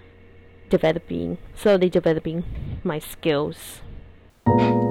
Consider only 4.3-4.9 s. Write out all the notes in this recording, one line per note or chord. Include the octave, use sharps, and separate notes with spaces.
A#2 G#3 B3 A#5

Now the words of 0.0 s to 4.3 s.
developing slowly developing my skills